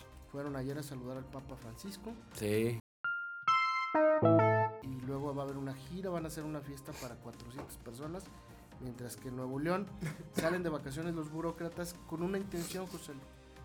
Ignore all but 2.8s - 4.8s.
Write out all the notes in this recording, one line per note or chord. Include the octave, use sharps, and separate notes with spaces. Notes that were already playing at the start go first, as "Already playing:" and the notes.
F6
C6 E6
D#4
A2 E3 E5
A4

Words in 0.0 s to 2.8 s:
Fueron ayer a saludar al Papa Francisco. Sí.